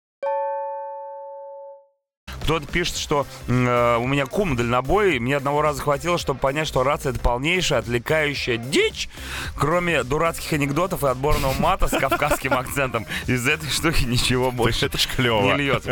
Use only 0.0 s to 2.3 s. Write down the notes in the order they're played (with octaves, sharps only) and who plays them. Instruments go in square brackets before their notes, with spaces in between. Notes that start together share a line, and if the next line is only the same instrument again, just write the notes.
[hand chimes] C#5 A5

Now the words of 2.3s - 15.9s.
Кто-то пишет, что э, у меня кум дальнобой, мне одного раза хватило, чтобы понять, что рация это полнейшая отвлекающая дичь, кроме дурацких анекдотов и отборного мата с кавказским акцентом. Из этой штуки ничего больше Это ж не клево. льется.